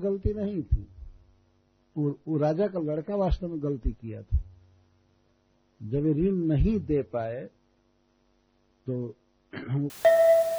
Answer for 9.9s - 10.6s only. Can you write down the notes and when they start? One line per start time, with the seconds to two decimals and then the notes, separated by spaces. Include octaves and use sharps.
10.05 E5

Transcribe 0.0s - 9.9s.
गलती नहीं थी। वो, राजा का लड़का वास्तव में गलती किया था। जब ऋण नहीं दे पाए तो वो